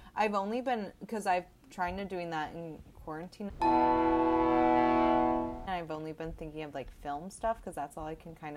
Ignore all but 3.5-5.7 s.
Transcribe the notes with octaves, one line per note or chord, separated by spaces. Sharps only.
B2 E4 A5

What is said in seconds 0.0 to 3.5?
I've only been because I've trying to doing that in quarantine.